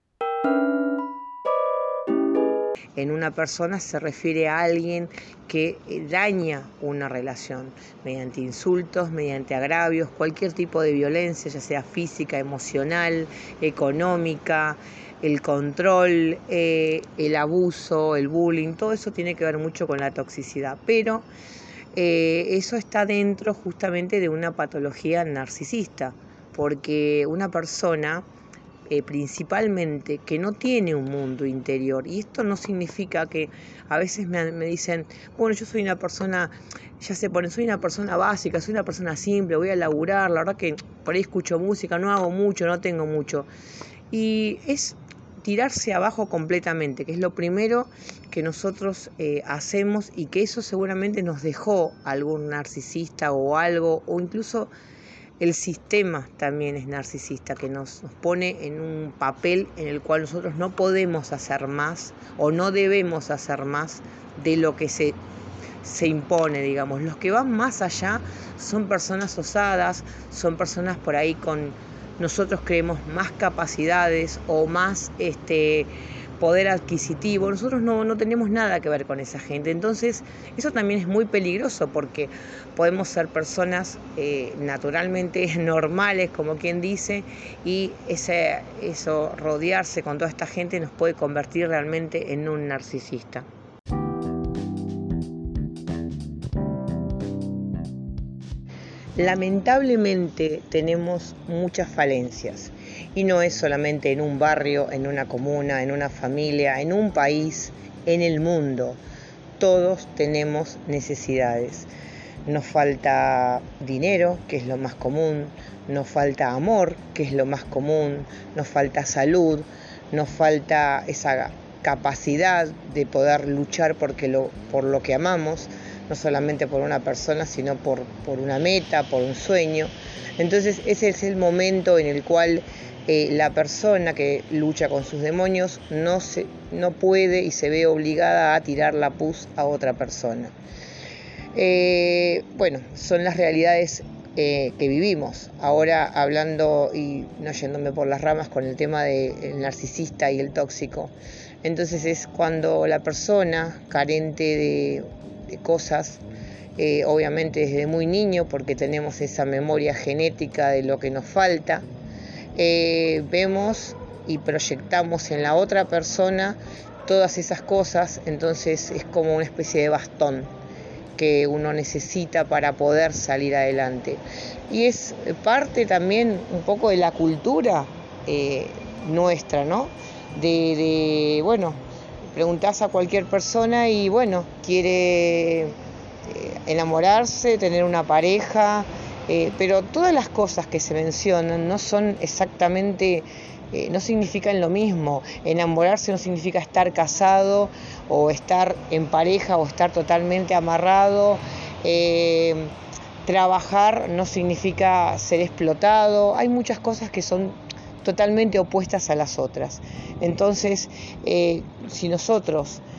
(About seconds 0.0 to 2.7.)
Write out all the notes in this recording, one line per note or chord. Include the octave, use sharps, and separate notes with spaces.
A#4 G5 E6
C#4 D4 B4 E5 F6
B5
B4 C5 D5 D#5 B5 D6
A3 C#4 E4 G4
G#4 B4 D#5 G#5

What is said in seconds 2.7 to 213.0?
en una persona se refiere a alguien que daña una relación mediante insultos, mediante agravios, cualquier tipo de violencia, ya sea física, emocional, económica el control, eh, el abuso, el bullying, todo eso tiene que ver mucho con la toxicidad. Pero eh, eso está dentro justamente de una patología narcisista, porque una persona eh, principalmente que no tiene un mundo interior, y esto no significa que a veces me, dicen, bueno, yo soy una persona, ya se pone, soy una persona básica, soy una persona simple, voy a laburar, la verdad que por ahí escucho música, no hago mucho, no tengo mucho. Y es tirarse abajo completamente, que es lo primero que nosotros eh, hacemos y que eso seguramente nos dejó algún narcisista o algo, o incluso el sistema también es narcisista, que nos, nos, pone en un papel en el cual nosotros no podemos hacer más o no debemos hacer más de lo que se, se impone, digamos. Los que van más allá son personas osadas, son personas por ahí con nosotros creemos más capacidades o más este, poder adquisitivo. Nosotros no, tenemos nada que ver con esa gente. Entonces, eso también es muy peligroso porque podemos ser personas eh, naturalmente normales, como quien dice, y ese, eso, rodearse con toda esta gente nos puede convertir realmente en un narcisista. Lamentablemente tenemos muchas falencias. Y no es solamente en un barrio, en una comuna, en una familia, en un país, en el mundo. Todos tenemos necesidades. Nos falta dinero, que es lo más común, nos falta amor, que es lo más común, nos falta salud, nos falta esa capacidad de poder luchar porque lo, por lo que amamos, no solamente por una persona, sino por, por una meta, por un sueño. Entonces ese es el momento en el cual eh, la persona que lucha con sus demonios no, se, no puede y se ve obligada a tirar la pus a otra persona. Eh, bueno, son las realidades eh, que vivimos. Ahora hablando y no yéndome por las ramas con el tema del narcisista y el tóxico. Entonces es cuando la persona carente de, cosas, eh, obviamente desde muy niño, porque tenemos esa memoria genética de lo que nos falta, vemos y proyectamos en la otra persona todas esas cosas, entonces es como una especie de bastón que uno necesita para poder salir adelante. Y es parte también un poco de la cultura eh, nuestra, ¿no? De, bueno, preguntás a cualquier persona y bueno, quiere eh, enamorarse, tener una pareja, eh, pero todas las cosas que se mencionan no son exactamente eh, no significan lo mismo. Enamorarse no significa estar casado o estar en pareja o estar totalmente amarrado. Eh, trabajar no significa ser explotado. Hay muchas cosas que son totalmente opuestas a las otras. Entonces, eh, si nosotros